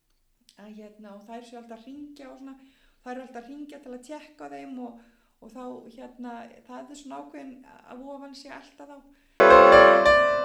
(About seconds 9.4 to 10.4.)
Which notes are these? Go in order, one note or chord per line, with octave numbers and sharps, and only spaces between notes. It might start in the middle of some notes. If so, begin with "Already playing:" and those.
Already playing: G3 C4 F4 A4 B4 C#5 E5
C5
D5
D5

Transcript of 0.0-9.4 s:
að hérna og þær séu alltaf að ringja og svona, þær eru alltaf að ringja til að tjekka á þeim og, og þá hérna, það er svona ákveðin að ofan sé alltaf þá.